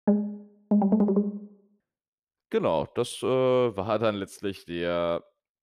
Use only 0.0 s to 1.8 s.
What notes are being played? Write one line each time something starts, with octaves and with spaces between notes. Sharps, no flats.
G#3
G#3
G3
A3
G#3
G3
G#3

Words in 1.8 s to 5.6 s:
Genau, das äh, war dann letztlich der